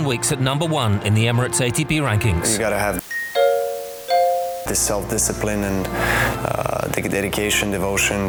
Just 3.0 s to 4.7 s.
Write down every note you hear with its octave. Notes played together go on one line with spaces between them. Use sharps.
A#6
A#4 C#5 F5
C5 F5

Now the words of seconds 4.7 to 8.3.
this self-discipline and uh, the dedication, devotion,